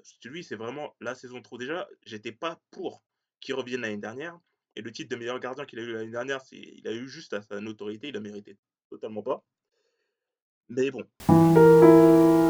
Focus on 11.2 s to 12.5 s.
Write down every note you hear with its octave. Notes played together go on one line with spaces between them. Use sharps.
E3
A#4
E4